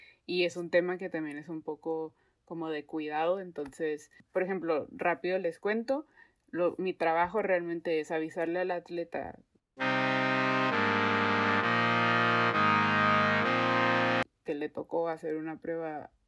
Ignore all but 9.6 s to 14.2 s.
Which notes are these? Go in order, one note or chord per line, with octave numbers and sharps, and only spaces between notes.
C3 G3 C4 D#4
G#2 G3 A#3 D4
A#2 F3 A#3 D#4
G#2 D#3 A#3 D#4
A#2 F3 C4 D#4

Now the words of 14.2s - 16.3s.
que le tocó hacer una prueba